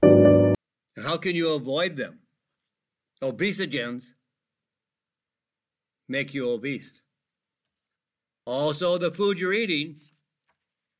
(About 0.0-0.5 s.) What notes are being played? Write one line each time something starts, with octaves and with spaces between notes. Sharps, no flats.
G#2 D#3 F#3 B3 D4 D5
D5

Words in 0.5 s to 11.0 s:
And how can you avoid them? Obesogens make you obese. Also, the food you're eating